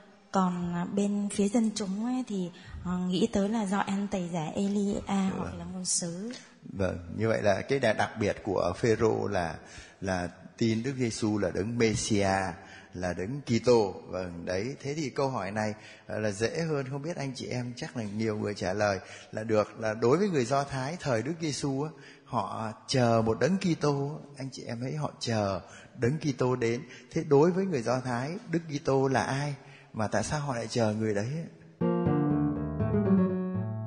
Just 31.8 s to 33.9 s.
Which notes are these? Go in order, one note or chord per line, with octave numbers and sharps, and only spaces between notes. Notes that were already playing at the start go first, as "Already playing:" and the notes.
F3 A#3
D3 A#3
D#2 A3
D#2
A2 A3
G#3
F#3 G3
F#3
F#3
A2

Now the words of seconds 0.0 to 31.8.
Còn à, bên phía dân chúng ấy thì ờ, nghĩ tới là do ăn tẩy giả Elia hoặc là ngôn sứ. Vâng, như vậy là cái đặc biệt của Phêrô là là tin Đức Giêsu là đấng Messia là đấng Kitô. Vâng, đấy. Thế thì câu hỏi này ờ, là dễ hơn không biết anh chị em chắc là nhiều người trả lời là được là đối với người Do Thái thời Đức Giêsu á, họ chờ một đấng Kitô, anh chị em thấy họ chờ đấng Kitô đến. Thế đối với người Do Thái, Đức Kitô là ai? Mà tại sao họ lại chờ người đấy?